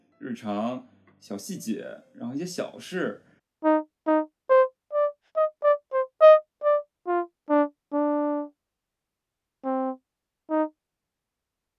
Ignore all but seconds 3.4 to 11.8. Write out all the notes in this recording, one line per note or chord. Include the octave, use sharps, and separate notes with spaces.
D#4
D#4
C5
D5
D#5
D5
C5
D#5
D5
F4
D4
D4
C4
D#4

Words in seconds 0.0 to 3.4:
日常小细节，然后一些小事，